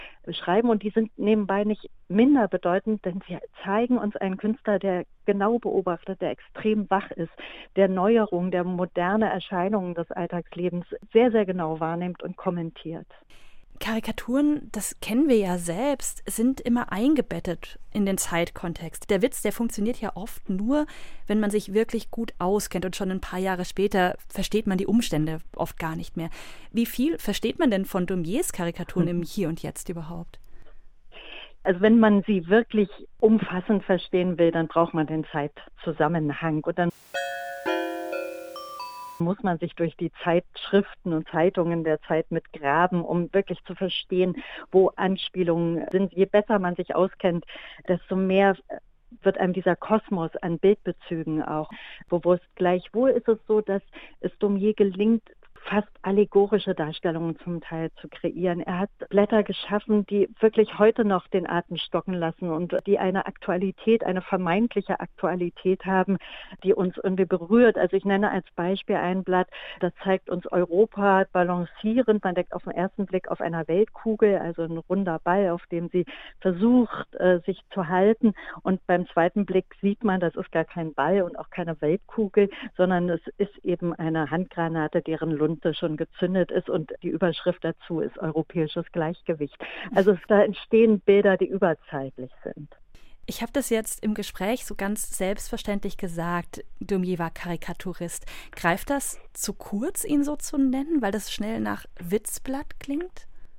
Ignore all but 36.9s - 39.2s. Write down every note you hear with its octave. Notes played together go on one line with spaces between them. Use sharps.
C#5 F5 F#6 G#6 A6
E4 F#4 C5 D#5 F5
C5 C#5
D6
B5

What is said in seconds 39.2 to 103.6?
muss man sich durch die Zeitschriften und Zeitungen der Zeit mit graben, um wirklich zu verstehen, wo Anspielungen sind. Je besser man sich auskennt, desto mehr wird einem dieser Kosmos an Bildbezügen auch bewusst. Gleichwohl ist es so, dass es Daumier gelingt, fast allegorische Darstellungen zum Teil zu kreieren. Er hat Blätter geschaffen, die wirklich heute noch den Atem stocken lassen und die eine Aktualität, eine vermeintliche Aktualität haben, die uns irgendwie berührt. Also ich nenne als Beispiel ein Blatt, das zeigt uns Europa balancierend. Man denkt auf den ersten Blick auf einer Weltkugel, also ein runder Ball, auf dem sie versucht, äh, sich zu halten. Und beim zweiten Blick sieht man, das ist gar kein Ball und auch keine Weltkugel, sondern es ist eben eine Handgranate, deren Lund Lunte schon gezündet ist und die Überschrift dazu ist europäisches Gleichgewicht. Also da entstehen Bilder, die überzeitlich sind. Ich habe das jetzt im Gespräch so ganz selbstverständlich gesagt, Daumier war Karikaturist. Greift das zu kurz, ihn so zu nennen, weil das schnell nach Witzblatt klingt?